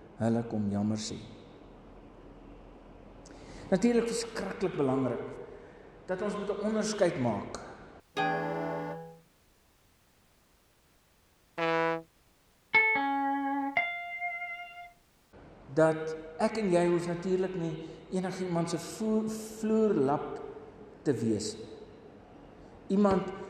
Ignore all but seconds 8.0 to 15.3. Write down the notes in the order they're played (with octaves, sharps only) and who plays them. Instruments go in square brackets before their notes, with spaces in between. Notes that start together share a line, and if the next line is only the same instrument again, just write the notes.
[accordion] E2 A3 D4 [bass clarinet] E3 [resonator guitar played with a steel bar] G#4 G5
[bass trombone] E3 [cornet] B4
[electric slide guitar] A4
C#4
F5